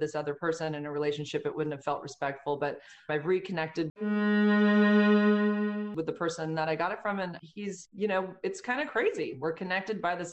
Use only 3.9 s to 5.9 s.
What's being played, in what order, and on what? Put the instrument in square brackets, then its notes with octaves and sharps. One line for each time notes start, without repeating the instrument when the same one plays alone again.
[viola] G#3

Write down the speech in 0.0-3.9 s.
this other person in a relationship. It wouldn't have felt respectful, but I've reconnected